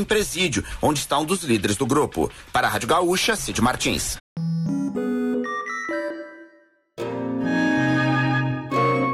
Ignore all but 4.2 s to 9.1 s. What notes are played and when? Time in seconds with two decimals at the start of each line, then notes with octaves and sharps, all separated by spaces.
4.37 E3
4.66 G3 C#4
4.95 B3 G#4 B4
5.44 D6 A#6
5.66 E6 A#6 B6
5.89 E4 D5 G6
6.98 F2 A#2 G3
7.43 F3 D#4 G#5
7.77 C3
8.72 C3 F#3 A#3 C4 D4 C#6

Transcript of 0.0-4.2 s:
em presídio, onde está um dos líderes do grupo. Para a Rádio Gaúcha, Cid Martins.